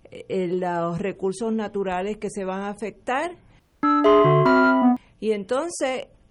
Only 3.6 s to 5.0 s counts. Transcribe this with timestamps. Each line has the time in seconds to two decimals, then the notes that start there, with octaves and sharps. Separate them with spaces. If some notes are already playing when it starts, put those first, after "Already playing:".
3.83 D4 E6
4.04 G#4 E5 C6
4.24 D3 F#4
4.45 C4 E5 B5 F6
4.82 B3